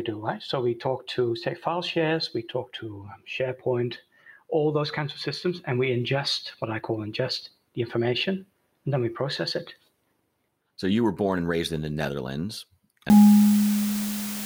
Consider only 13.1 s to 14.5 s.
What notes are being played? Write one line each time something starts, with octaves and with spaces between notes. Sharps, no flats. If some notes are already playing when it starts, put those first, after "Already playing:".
Already playing: G#3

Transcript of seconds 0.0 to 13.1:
do, right? So we talk to, say, file shares, we talk to um, SharePoint, all those kinds of systems, and we ingest what I call ingest the information, and then we process it. So you were born and raised in the Netherlands. I